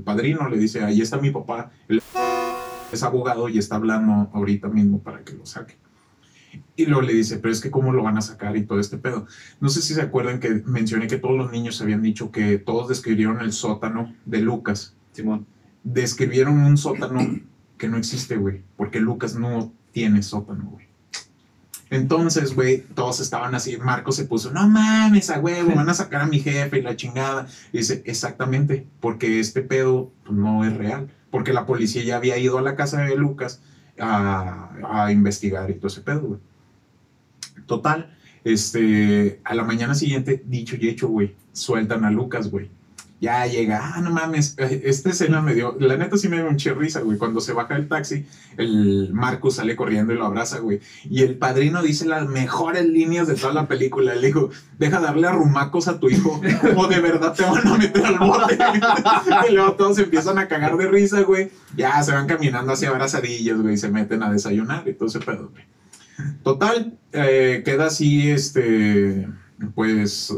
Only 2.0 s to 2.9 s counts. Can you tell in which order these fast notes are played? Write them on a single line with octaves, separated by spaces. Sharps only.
F#4 B3 F4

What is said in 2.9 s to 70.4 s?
es abogado y está hablando ahorita mismo para que lo saque. Y luego le dice, pero es que cómo lo van a sacar y todo este pedo. No sé si se acuerdan que mencioné que todos los niños habían dicho que todos describieron el sótano de Lucas. Simón. Describieron un sótano que no existe, güey, porque Lucas no tiene sótano, güey. Entonces, güey, todos estaban así. Marco se puso, no mames, a huevo, van a sacar a mi jefe y la chingada. Y dice, exactamente, porque este pedo pues, no es real. Porque la policía ya había ido a la casa de Lucas a, a investigar y todo ese pedo, güey. Total, este, a la mañana siguiente, dicho y hecho, güey, sueltan a Lucas, güey. Ya llega, ah, no mames, eh, esta escena me dio, la neta sí me dio un risa, güey. Cuando se baja el taxi, el Marcus sale corriendo y lo abraza, güey. Y el padrino dice las mejores líneas de toda la película. Le dijo, deja darle arrumacos a tu hijo o de verdad te van a meter al bote. y luego todos se empiezan a cagar de risa, güey. Ya se van caminando hacia abrazadillos, güey, y se meten a desayunar y todo ese pedo, güey. Total, eh, queda así, este, pues